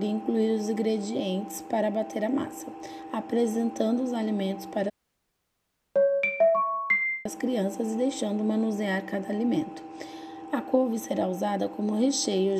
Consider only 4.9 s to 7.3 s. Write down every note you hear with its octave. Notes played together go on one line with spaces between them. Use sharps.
C#5
D7
E5
C#6
C7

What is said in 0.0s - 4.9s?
e incluir os ingredientes para bater a massa, apresentando os alimentos para